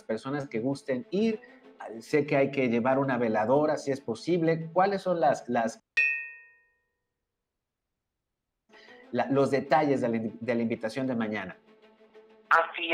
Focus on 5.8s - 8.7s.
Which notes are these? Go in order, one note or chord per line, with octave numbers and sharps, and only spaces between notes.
A#6 D#7 E7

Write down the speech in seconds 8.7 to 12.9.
los detalles de la invitación de mañana? Así